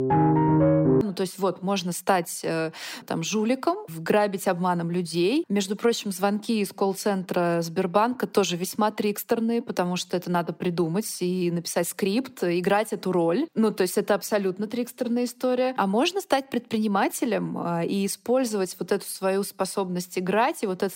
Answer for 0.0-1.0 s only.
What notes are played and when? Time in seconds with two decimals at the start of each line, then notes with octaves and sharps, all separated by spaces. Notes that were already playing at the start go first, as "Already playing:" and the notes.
Already playing: C3
0.10 D#3 G#5
0.36 A#5
0.48 D#3
0.60 C#5
0.85 C3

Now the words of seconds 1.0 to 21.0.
Ну, то есть вот, можно стать э, там, жуликом, грабить обманом людей. Между прочим, звонки из колл-центра Сбербанка тоже весьма трикстерные, потому что это надо придумать и написать скрипт, играть эту роль. Ну, то есть это абсолютно трикстерная история. А можно стать предпринимателем а, и использовать вот эту свою способность играть и вот это